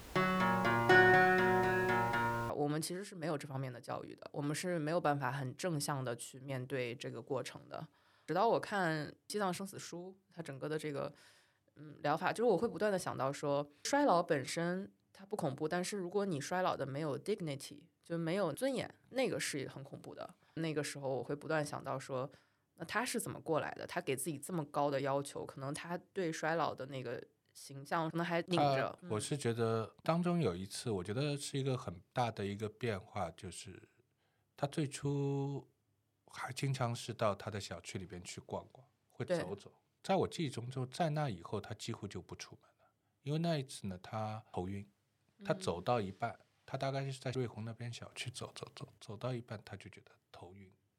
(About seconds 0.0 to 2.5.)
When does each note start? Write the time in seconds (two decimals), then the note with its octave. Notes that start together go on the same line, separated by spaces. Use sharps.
0.16 F#3
0.40 A#2
0.65 A#2
0.89 F#3 F#4
1.14 F#3
1.38 A#2
1.63 F#3
1.89 A#2
2.13 A#2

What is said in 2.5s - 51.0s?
我们其实是没有这方面的教育的，我们是没有办法很正向的去面对这个过程的。直到我看《西藏生死书》，它整个的这个 嗯疗法，就是我会不断的想到说，衰老本身它不恐怖，但是如果你衰老的没有 dignity，就没有尊严，那个是很恐怖的。那个时候我会不断想到说，那他是怎么过来的？他给自己这么高的要求，可能他对衰老的那个形象可能还拧着。嗯我是觉得当中有一次，我觉得是一个很大的一个变化，就是他最初还经常是到他的小区里边去逛逛，会走走。在我记忆中，就在那以后，他几乎就不出门了，因为那一次呢，他头晕，他走到一半，他大概是在瑞虹那边小区走走走，走到一半他就觉得头晕，